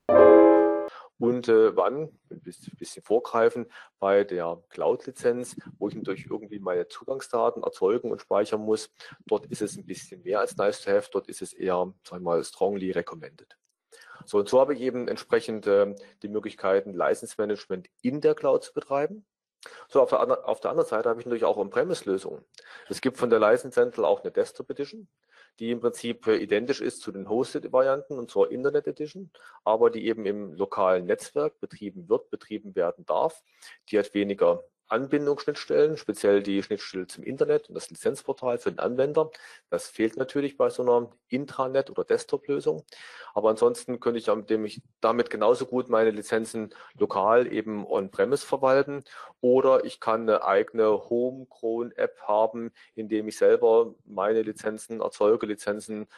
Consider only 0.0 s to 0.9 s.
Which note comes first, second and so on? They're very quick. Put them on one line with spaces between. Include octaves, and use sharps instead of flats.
D5 E4 C5 G#4